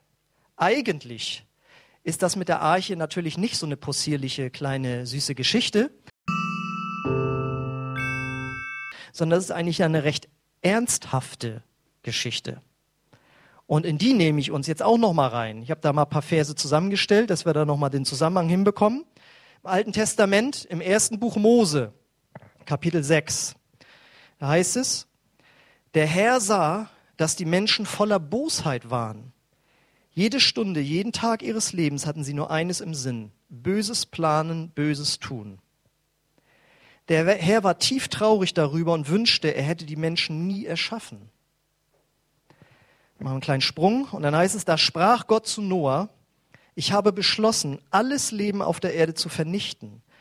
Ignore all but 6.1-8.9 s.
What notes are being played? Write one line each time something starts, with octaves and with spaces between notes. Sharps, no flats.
E3 F#3 A3 D6 E6 E7
D#1 A1 E2 C3 A4
D1 G6 C#7 E7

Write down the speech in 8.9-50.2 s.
sondern das ist eigentlich eine recht ernsthafte Geschichte. Und in die nehme ich uns jetzt auch noch mal rein. Ich habe da mal ein paar Verse zusammengestellt, dass wir da noch mal den Zusammenhang hinbekommen. Im Alten Testament, im ersten Buch Mose, Kapitel 6, da heißt es, der Herr sah, dass die Menschen voller Bosheit waren. Jede Stunde, jeden Tag ihres Lebens hatten sie nur eines im Sinn, Böses planen, Böses tun. Der Herr war tief traurig darüber und wünschte, er hätte die Menschen nie erschaffen. Wir machen einen kleinen Sprung und dann heißt es, da sprach Gott zu Noah, ich habe beschlossen, alles Leben auf der Erde zu vernichten.